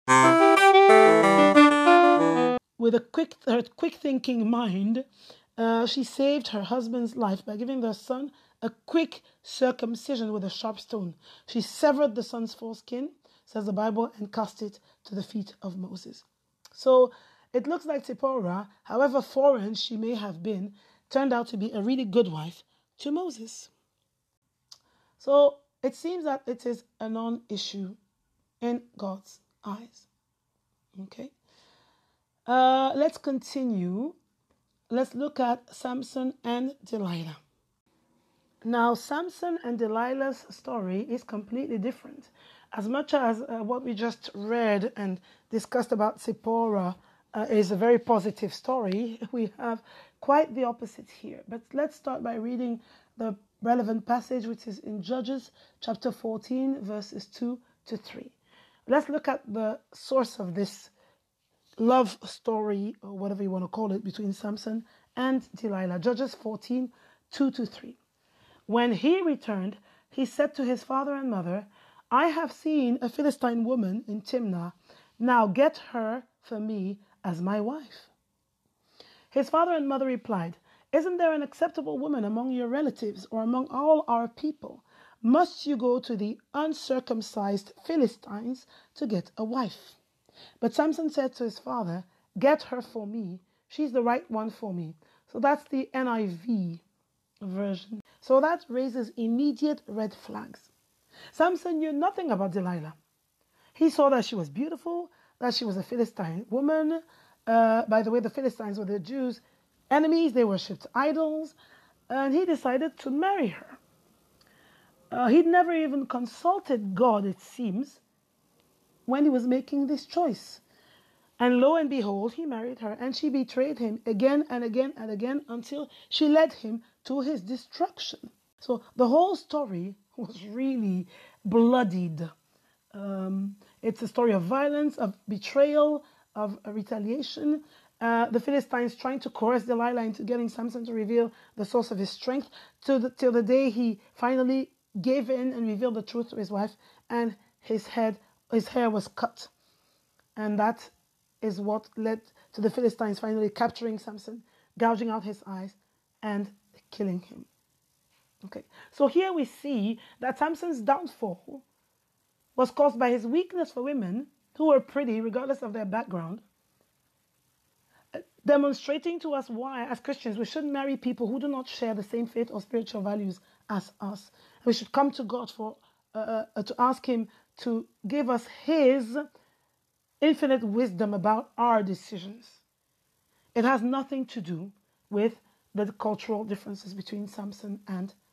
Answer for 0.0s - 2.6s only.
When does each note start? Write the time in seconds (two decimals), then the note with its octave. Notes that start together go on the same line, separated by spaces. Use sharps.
0.08 C3
0.24 E4
0.41 G4
0.57 G4
0.74 G4
0.90 A3
1.06 E3
1.21 G3
1.38 D4
1.55 D4
1.71 D4
1.87 F4
2.02 D4
2.19 E3
2.35 B3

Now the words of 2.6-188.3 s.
with a quick, her quick thinking mind, uh, she saved her husband's life by giving their son a quick circumcision with a sharp stone. She severed the son's foreskin, says the Bible, and cast it to the feet of Moses. So it looks like Zipporah, however foreign she may have been, turned out to be a really good wife to Moses. So it seems that it is a non issue in God's eyes. Okay. Uh, let's continue. Let's look at Samson and Delilah. Now, Samson and Delilah's story is completely different. As much as uh, what we just read and discussed about Zipporah uh, is a very positive story, we have quite the opposite here. But let's start by reading the relevant passage, which is in Judges chapter 14, verses 2 to 3. Let's look at the source of this love story, or whatever you want to call it, between Samson and Delilah. Judges 14, 2 to 3. When he returned, he said to his father and mother, I have seen a Philistine woman in Timnah. Now get her for me as my wife. His father and mother replied, Isn't there an acceptable woman among your relatives or among all our people? Must you go to the uncircumcised Philistines to get a wife? But Samson said to his father, Get her for me. She's the right one for me. So that's the NIV version. So that raises immediate red flags. Samson knew nothing about Delilah. He saw that she was beautiful, that she was a Philistine woman. Uh, by the way, the Philistines were the Jews' enemies, they worshipped idols, and he decided to marry her. Uh, he'd never even consulted God, it seems, when he was making this choice. And lo and behold, he married her, and she betrayed him again and again and again until she led him to his destruction. So the whole story was really bloodied. Um, it's a story of violence, of betrayal, of retaliation. Uh, the Philistines trying to coerce Delilah into getting Samson to reveal the source of his strength till the, till the day he finally gave in and revealed the truth to his wife, and his head, his hair was cut. And that is what led to the Philistines finally capturing Samson, gouging out his eyes, and killing him. Okay, so here we see that Samson's downfall was caused by his weakness for women who were pretty, regardless of their background, demonstrating to us why, as Christians, we shouldn't marry people who do not share the same faith or spiritual values as us. We should come to God for uh, uh, to ask Him to give us His infinite wisdom about our decisions. It has nothing to do with the cultural differences between Samson and